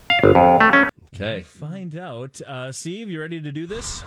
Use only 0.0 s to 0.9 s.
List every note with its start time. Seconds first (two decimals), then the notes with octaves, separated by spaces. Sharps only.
0.10 F5
0.24 G1
0.35 F2
0.60 A3
0.73 C#4